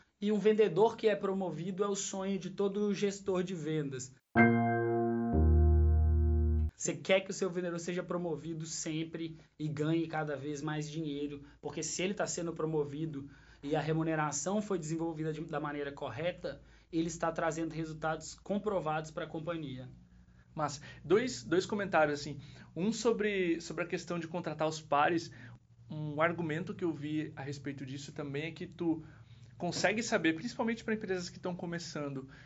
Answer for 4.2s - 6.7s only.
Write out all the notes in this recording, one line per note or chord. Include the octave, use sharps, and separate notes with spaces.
A#2 G6 C7
D#2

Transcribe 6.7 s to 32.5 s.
Você quer que o seu vendedor seja promovido sempre e ganhe cada vez mais dinheiro, porque se ele está sendo promovido e a remuneração foi desenvolvida de, da maneira correta, ele está trazendo resultados comprovados para a companhia. Mas dois, dois comentários assim, um sobre, sobre a questão de contratar os pares. Um argumento que eu vi a respeito disso também é que tu consegue saber, principalmente para empresas que estão começando,